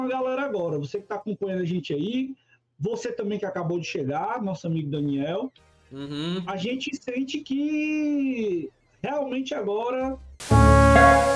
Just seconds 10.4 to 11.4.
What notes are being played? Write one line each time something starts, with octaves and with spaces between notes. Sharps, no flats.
D2 A2 C#4
B4 C#5 F5